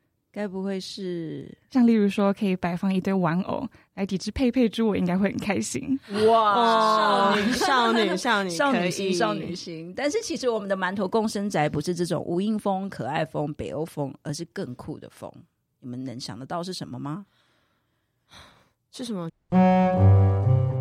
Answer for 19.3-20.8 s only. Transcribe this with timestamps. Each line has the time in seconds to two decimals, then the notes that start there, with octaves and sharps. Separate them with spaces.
19.53 F#3
19.97 G2
20.47 C3